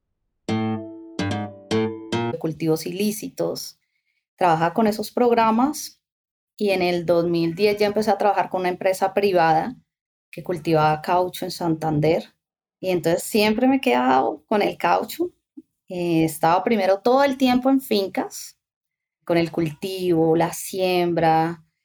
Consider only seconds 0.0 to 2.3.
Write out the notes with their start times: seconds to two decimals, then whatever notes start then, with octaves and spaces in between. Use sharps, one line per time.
0.49 A2
1.19 G2
1.31 G#2
1.71 A2
2.12 A#2